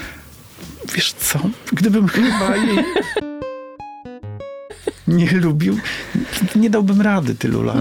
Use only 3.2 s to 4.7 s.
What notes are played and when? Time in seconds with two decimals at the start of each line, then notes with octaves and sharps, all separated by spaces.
3.21 D4
3.42 C5
3.80 G#5
4.05 B3
4.23 G#2
4.40 C#5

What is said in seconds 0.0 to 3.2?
Wiesz co? Gdybym chyba jej